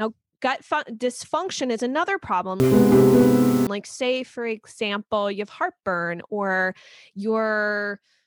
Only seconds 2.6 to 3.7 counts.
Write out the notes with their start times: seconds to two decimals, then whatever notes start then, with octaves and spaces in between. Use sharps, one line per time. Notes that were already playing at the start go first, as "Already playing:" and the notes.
Already playing: C3
2.71 G#3 B3
2.92 C3
3.13 B3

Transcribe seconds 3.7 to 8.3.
Like say for example you have heartburn or you're